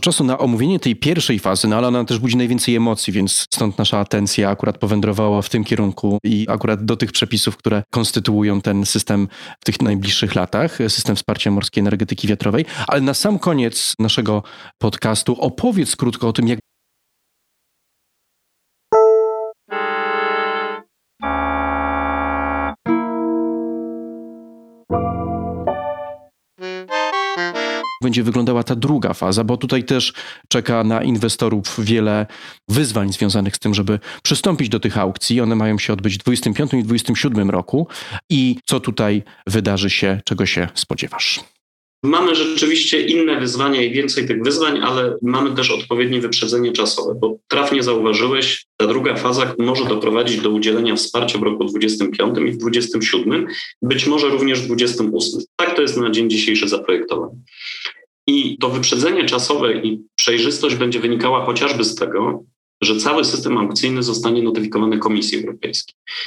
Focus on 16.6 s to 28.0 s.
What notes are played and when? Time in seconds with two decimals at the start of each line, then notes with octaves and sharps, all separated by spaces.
18.92 A4 E5
19.71 G3 G#3 D#4 F4 G#4 A4
21.22 D2 C#4 D6
22.86 A#3 E4
24.90 F1 A2 B4 F5 D6
25.67 D5 F#5 A5
26.61 F#3
26.91 D#4 C5 A5
27.12 G4 C#6
27.36 F3
27.54 A#3 D4 E4
27.83 C6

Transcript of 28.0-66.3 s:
będzie wyglądała ta druga faza, bo tutaj też czeka na inwestorów wiele wyzwań związanych z tym, żeby przystąpić do tych aukcji. One mają się odbyć w 2025 i 2027 roku. I co tutaj wydarzy się, czego się spodziewasz? Mamy rzeczywiście inne wyzwania i więcej tych wyzwań, ale mamy też odpowiednie wyprzedzenie czasowe, bo trafnie zauważyłeś, ta druga faza może doprowadzić do udzielenia wsparcia w roku 25 i w 27, być może również w 28. Tak to jest na dzień dzisiejszy zaprojektowane. I to wyprzedzenie czasowe i przejrzystość będzie wynikała chociażby z tego, że cały system aukcyjny zostanie notyfikowany Komisji Europejskiej.